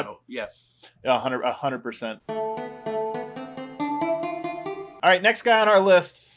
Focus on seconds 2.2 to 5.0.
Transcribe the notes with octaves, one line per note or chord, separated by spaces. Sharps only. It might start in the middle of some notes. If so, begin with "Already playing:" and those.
A3
B3
A3
B3
C4
C4
D4
E4
F4
F4
G4